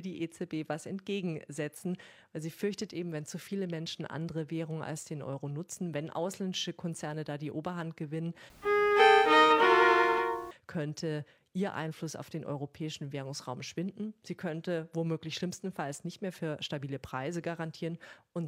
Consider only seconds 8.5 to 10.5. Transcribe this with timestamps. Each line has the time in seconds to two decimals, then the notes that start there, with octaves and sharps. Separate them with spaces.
8.64 G#4
8.97 A4 G5
9.27 D#4 A#4 D#5
9.60 F4 F#4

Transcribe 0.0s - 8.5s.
die EZB was entgegensetzen, weil sie fürchtet eben, wenn zu viele Menschen andere Währungen als den Euro nutzen, wenn ausländische Konzerne da die Oberhand gewinnen,